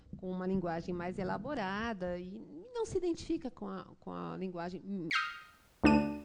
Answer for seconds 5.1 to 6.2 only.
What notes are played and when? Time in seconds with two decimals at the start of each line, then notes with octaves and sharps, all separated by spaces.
5.11 D#6 F6 G6 A#6 C7
5.84 D2 D4 D#7